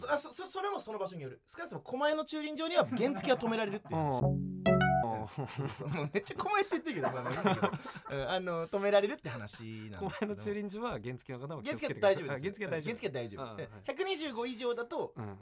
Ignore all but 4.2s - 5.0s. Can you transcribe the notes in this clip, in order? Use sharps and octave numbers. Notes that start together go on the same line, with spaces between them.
C#2 C#3 F#3
C#2 C#3 F#3 E5
F#5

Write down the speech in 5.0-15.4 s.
もうめっちゃ狛江って言ってるけど, まあまああの止められるって話なんです狛江の駐輪場は原付の方も気原付は大丈夫です。あ原付は大丈夫。原付は大丈夫。はい。125以上だと、うん。